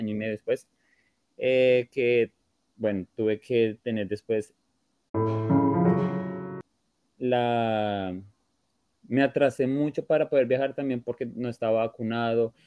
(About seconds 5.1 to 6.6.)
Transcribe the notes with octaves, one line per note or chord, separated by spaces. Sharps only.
A2
C#3
F3
F#3